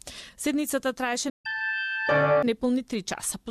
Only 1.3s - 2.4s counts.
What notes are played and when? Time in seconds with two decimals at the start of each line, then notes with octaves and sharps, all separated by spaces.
1.45 A5 G6
2.09 D3 C#4 D5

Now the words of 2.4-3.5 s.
неполни три часа. По